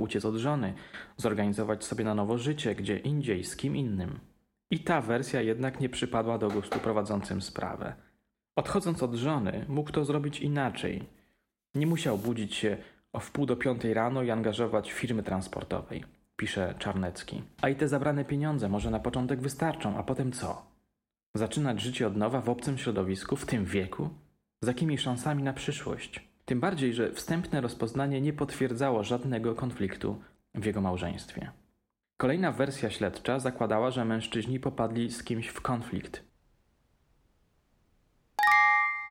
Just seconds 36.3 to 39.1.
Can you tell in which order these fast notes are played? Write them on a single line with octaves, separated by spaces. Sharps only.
G#5 A#6 D6 C7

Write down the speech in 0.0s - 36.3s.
uciec od żony, zorganizować sobie na nowo życie, gdzie indziej, z kim innym. I ta wersja jednak nie przypadła do gustu prowadzącym sprawę. Odchodząc od żony, mógł to zrobić inaczej. Nie musiał budzić się o wpół do piątej rano i angażować firmy transportowej pisze Czarnecki. A i te zabrane pieniądze może na początek wystarczą, a potem co? Zaczynać życie od nowa w obcym środowisku, w tym wieku? Z jakimi szansami na przyszłość? Tym bardziej, że wstępne rozpoznanie nie potwierdzało żadnego konfliktu w jego małżeństwie. Kolejna wersja śledcza zakładała, że mężczyźni popadli z kimś w konflikt